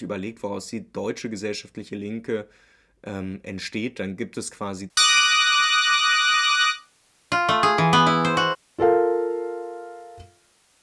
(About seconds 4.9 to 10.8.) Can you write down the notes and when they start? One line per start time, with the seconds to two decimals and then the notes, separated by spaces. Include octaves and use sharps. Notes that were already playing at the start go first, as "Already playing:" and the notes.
4.97 D6 D#6 F#6 A#6
7.32 F4
7.49 A3
7.63 G#4
7.78 E3
7.93 B3
8.07 E4
8.25 C5
8.37 F#4
8.78 F4 A4 A#4 F5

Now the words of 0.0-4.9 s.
überlegt, woraus die deutsche gesellschaftliche Linke ähm, entsteht, dann gibt es quasi